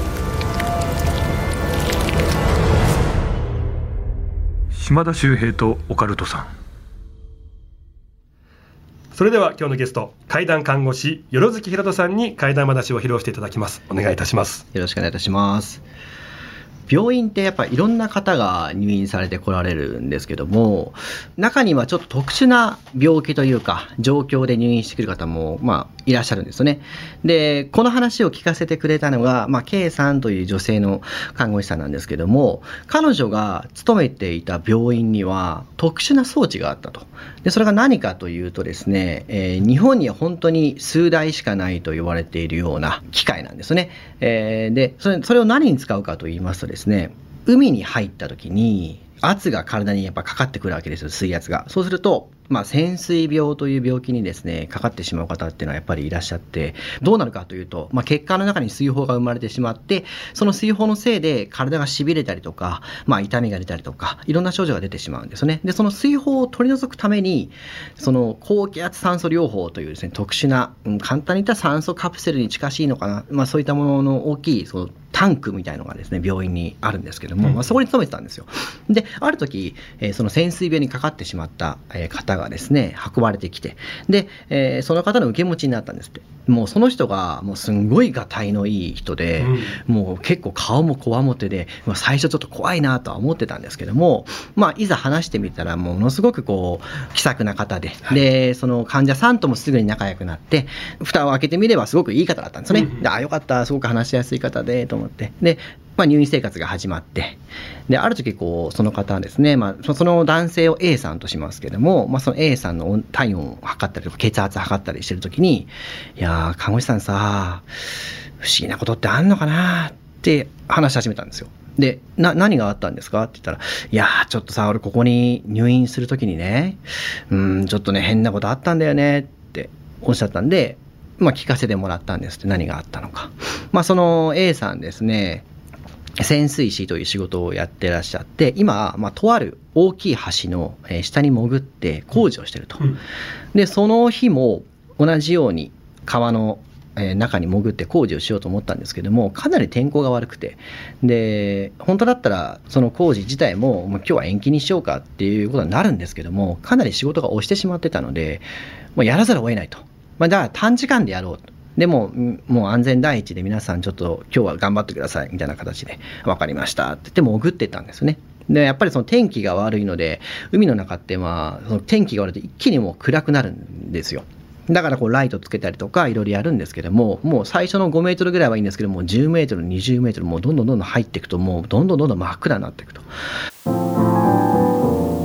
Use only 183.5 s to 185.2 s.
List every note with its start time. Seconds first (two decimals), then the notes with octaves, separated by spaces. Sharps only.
183.65 A2 F3 A3 C4
183.95 A2 F3 A3 C4
184.15 G#5
184.23 A2 F#3 B3 D4 G5
184.39 G#5
184.53 A2 F#3 B3 D4 A5
184.82 E2 C#3 F3 A#3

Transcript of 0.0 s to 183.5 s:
島田秀平とオカルトさん。それでは今日のゲスト怪談看護師よろずきひろとさんに怪談話を披露していただきます。お願いいたします。よろしくお願いいたします。病院ってやっぱいろんな方が入院されてこられるんですけども、中にはちょっと特殊な病気というか、状況で入院してくる方も、まあ、いらっしゃるんですよね。で、この話を聞かせてくれたのが、まあ、K さんという女性の 看護師さんなんですけども、彼女が勤めていた病院には特殊な装置があったと。で、それが何かというとですね、えー日本には本当に数台しかないと言われているような機械なんですね。えーでそれ、それを何に使うかと言いますとですね、ですね海に入った時に圧が体にやっぱかかってくるわけですよ、水圧が。そうすると、まあ、潜水病という病気にですね、かかってしまう方っていうのはやっぱりいらっしゃって、どうなるかというと、まあ、血管の中に水泡が生まれてしまって、その水泡のせいで体が痺れたりとか、まあ、痛みが出たりとか、いろんな症状が出てしまうんですよね。で、その水泡を取り除くために、その高気圧酸素療法というですね、特殊な、うん簡単に言ったら酸素カプセルに近しいのかな、まあ、そういったものの大きい、そのタンクみたいのがですね、病院にあるんですけども、まあ、そこに勤めてたんですよ。で、ある時、えーその潜水病にかかってしまった、えー方がですね、運ばれてきて、で、えーその方の受け持ちになったんですって。もうその人が、もうすんごいがたいのいい人で、もう結構顔もこわもてで、まあ、最初ちょっと怖いなとは思ってたんですけども、まあ、いざ話してみたら、ものすごくこう、気さくな方で、で、その患者さんともすぐに仲良くなって、蓋を開けてみればすごくいい方だったんですね。うんであ、よかった、すごく話しやすい方で、と思って。で、まあ、入院生活が始まって、で、ある時、こう、その方はですね、まあ、その男性を A さんとしますけども、まあ、その A さんの体温を測ったりとか、血圧測ったりしてる時に、いやー、看護師さんさ、不思議なことってあんのかなって話し始めたんですよ。で、な、何があったんですか？って言ったら、いやー、ちょっとさ、俺ここに入院するときにね、うん、ちょっとね、変なことあったんだよねっておっしゃったんで、まあ、聞かせてもらったんですって何があったのか。まあ、その A さんですね、潜水士という仕事をやってらっしゃって、今、まあ、とある大きい橋のえー下に潜って工事をしてると。うんで、その日も同じように川のえー中に潜って工事をしようと思ったんですけども、かなり天候が悪くて、で、本当だったらその工事自体も、もう今日は延期にしようかっていうことになるんですけども、かなり仕事が押してしまってたので、もうやらざるを得ないと。まあ、だから短時間でやろうと。でも、もう安全第一で皆さんちょっと今日は頑張ってくださいみたいな形で、わかりましたって言って潜ってったんですね。で、やっぱりその天気が悪いので、海の中ってまあ、その天気が悪いと一気にもう暗くなるんですよ。だからこうライトつけたりとかいろいろやるんですけども、もう最初の5メートルぐらいはいいんですけども、10メートル、20メートル、もうどんどんどんどん入っていくと、もうどんどんどんどん真っ暗になっていくと。